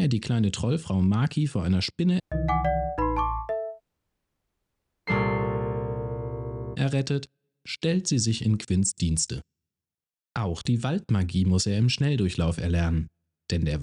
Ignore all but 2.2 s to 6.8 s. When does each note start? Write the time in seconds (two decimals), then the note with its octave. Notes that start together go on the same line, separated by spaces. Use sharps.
2.32 C2 D#3 E3 D#5
2.48 F#5 G#5 D6
2.65 D5 F#5
2.98 A1 D#4 B4 B5 C6
3.17 A5 C#6 D6
3.49 A4 E5
5.07 C2 A#2 G3 A4 C7